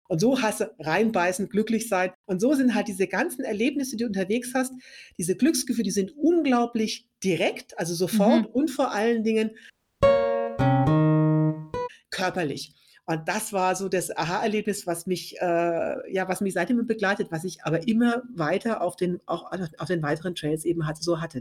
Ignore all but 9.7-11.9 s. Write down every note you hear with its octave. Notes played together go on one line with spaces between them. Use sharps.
A#3 C#5
C3 C#4
D#3
B4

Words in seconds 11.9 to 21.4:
körperlich. Und das war so das Aha-Erlebnis, was mich, äh, ja, was mich seitdem begleitet, was ich aber immer weiter auf den, auch auf den weiteren Trails eben hatte, so hatte.